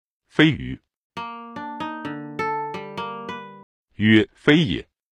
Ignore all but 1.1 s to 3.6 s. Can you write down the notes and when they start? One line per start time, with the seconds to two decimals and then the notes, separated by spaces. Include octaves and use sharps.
1.17 A#3
1.56 D4
1.80 D#4
2.05 D3
2.39 A4
2.74 G3
2.97 A#3
3.29 B4